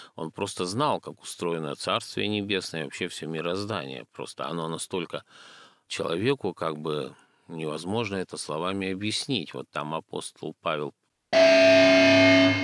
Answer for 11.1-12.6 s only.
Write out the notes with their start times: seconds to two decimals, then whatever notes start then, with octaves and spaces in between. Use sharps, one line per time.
11.33 C#4 E5